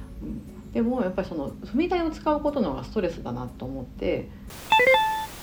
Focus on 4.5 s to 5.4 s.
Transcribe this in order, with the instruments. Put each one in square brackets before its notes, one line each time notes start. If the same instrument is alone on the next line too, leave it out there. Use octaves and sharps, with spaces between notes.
[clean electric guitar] A5
B4
C5
A5